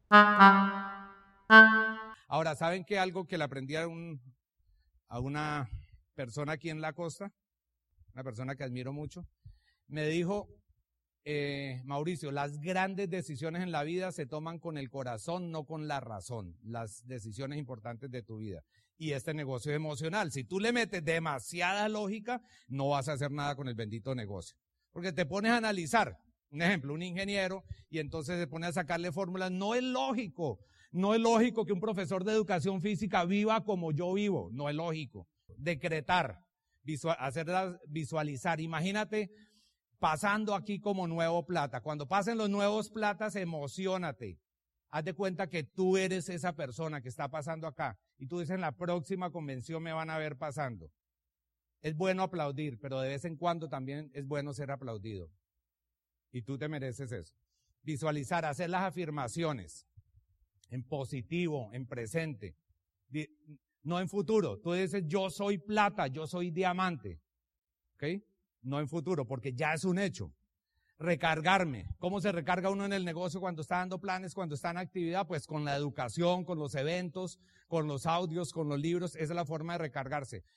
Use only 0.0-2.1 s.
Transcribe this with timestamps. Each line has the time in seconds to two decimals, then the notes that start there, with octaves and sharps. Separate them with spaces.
0.12 G#3
0.39 G3
1.51 A3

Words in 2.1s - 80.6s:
Ahora, ¿saben qué? Algo que le aprendí a, un, a una persona aquí en la costa, una persona que admiro mucho, me dijo, eh, Mauricio, las grandes decisiones en la vida se toman con el corazón, no con la razón, las decisiones importantes de tu vida. Y este negocio es emocional. Si tú le metes demasiada lógica, no vas a hacer nada con el bendito negocio. Porque te pones a analizar, un ejemplo, un ingeniero, y entonces se pone a sacarle fórmulas. No es lógico, no es lógico que un profesor de educación física viva como yo vivo, no es lógico. Decretar, hacerlas visualizar. Imagínate pasando aquí como nuevo plata. Cuando pasen los nuevos platas, emocionate. Haz de cuenta que tú eres esa persona que está pasando acá. Y tú dices, en la próxima convención me van a ver pasando. Es bueno aplaudir, pero de vez en cuando también es bueno ser aplaudido. Y tú te mereces eso. Visualizar, hacer las afirmaciones en positivo, en presente, no en futuro. Tú dices, yo soy plata, yo soy diamante. ¿Ok? No en futuro, porque ya es un hecho. Recargarme. ¿Cómo se recarga uno en el negocio cuando está dando planes, cuando está en actividad? Pues con la educación, con los eventos, con los audios, con los libros. Esa es la forma de recargarse.